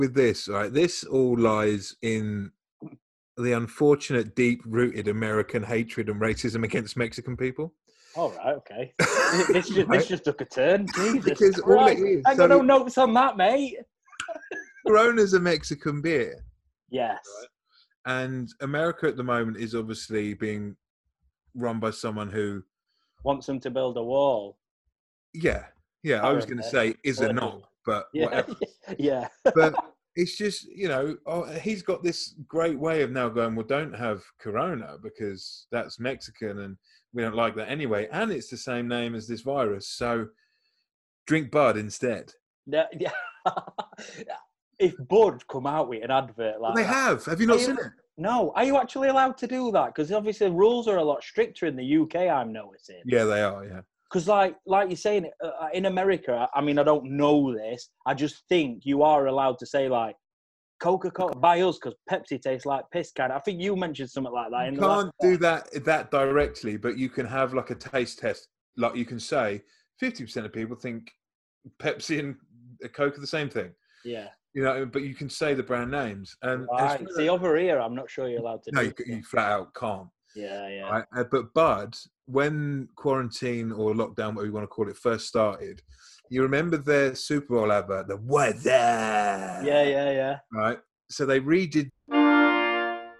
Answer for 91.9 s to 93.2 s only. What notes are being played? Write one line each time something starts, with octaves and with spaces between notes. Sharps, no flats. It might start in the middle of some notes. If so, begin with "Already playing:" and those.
A#2 A#3 D4 F4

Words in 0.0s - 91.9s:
with this, right? This all lies in the unfortunate, deep-rooted American hatred and racism against Mexican people. All right, okay. This just, Right? this just took a turn. Jesus Because all it Christ. I got so- no notes on that, mate. Corona's a Mexican beer. Yes. and America at the moment is obviously being run by someone who, Wants them to build a wall. yeah, yeah, I was going to say is a knob, but Yeah. whatever. yeah. But it's just you know, oh, he's got this great way of now going. Well, don't have Corona because that's Mexican, and we don't like that anyway. And it's the same name as this virus, so drink Bud instead. Yeah, yeah. If Bud come out with an advert like they that, have. Have you not Are you- seen it? no, are you actually allowed to do that? Because obviously rules are a lot stricter in the UK. I'm noticing. Yeah, they are. Yeah. Because like like you're saying, uh, in America, I mean, I don't know this. I just think you are allowed to say like Coca Cola by us because Pepsi tastes like piss. Kind of. I think you mentioned something like that. in You the can't do that that directly, but you can have like a taste test. Like you can say, fifty percent of people think Pepsi and Coke are the same thing. Yeah. You know, but you can say the brand names. And Right. See, over here, I'm not sure you're allowed to. no, you, you flat out can't. Yeah, yeah. Right? Uh, but Bud, when quarantine or lockdown, whatever you want to call it, first started, you remember their Super Bowl advert, the weather. Yeah, yeah, yeah. Right. So they redid